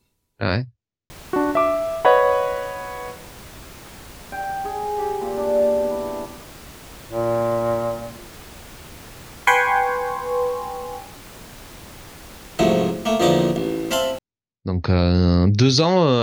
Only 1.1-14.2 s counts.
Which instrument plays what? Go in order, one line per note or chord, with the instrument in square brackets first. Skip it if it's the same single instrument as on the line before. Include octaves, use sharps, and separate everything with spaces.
[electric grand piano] D4 F#4
E5 D6
B4 C#5 D#5 F#5 B5
[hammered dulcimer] G5
G#4
G4
A#2
D4
A5
B2
E4
[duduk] A#2
[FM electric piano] B4 G5 G#5 C6 C#6
[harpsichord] C2 G#2 F3 F#3 A3
A3 A#3
E2 A#2 D3 F3 D#4 D6
A1
C4 E5 F5 A5 B5 C6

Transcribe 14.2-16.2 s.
Donc euh, deux ans.